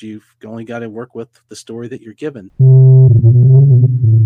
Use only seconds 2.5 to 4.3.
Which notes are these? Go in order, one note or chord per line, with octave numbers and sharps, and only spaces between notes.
C3
A2
A#2
B2
C3
C#3
B2
A2